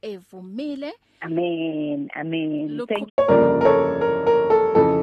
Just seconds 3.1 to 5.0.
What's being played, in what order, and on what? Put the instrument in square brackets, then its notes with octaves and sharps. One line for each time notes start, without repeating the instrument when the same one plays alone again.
[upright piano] C#5
G1 F2 C#3 G3 A#3 A#4 D5
A#4
A4 C#5
A#4
A#4
A4
F2 C#3 E3 A4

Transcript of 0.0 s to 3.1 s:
evumile. Amen amen. Thank